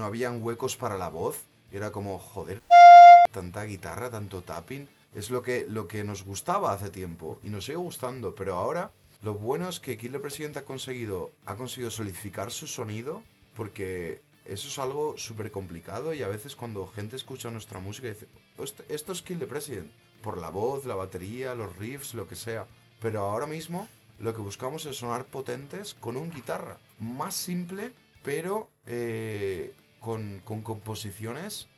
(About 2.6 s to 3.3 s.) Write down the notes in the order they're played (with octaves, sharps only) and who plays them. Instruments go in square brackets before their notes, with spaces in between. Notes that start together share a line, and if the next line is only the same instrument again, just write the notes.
[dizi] F5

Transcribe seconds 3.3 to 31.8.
tanta guitarra, tanto tapping. Es lo que, lo que nos gustaba hace tiempo. Y nos sigue gustando. Pero ahora lo bueno es que Killer President ha conseguido, ha conseguido solidificar su sonido porque eso es algo súper complicado y a veces cuando gente escucha nuestra música dice, "Esto- es Kill the President, por la voz, la batería, los riffs, lo que sea. Pero ahora mismo lo que buscamos es sonar potentes con un guitarra, más simple, pero eh, con, con composiciones